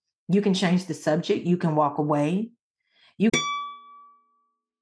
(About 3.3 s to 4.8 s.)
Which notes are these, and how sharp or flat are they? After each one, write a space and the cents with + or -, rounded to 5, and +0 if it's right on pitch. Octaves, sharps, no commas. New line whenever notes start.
D6 -35